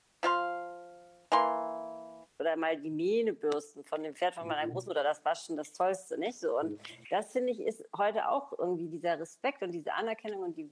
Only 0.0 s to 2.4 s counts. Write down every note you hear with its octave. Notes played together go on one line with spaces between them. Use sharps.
F3 F4 F5 C6
E3 A#3 C6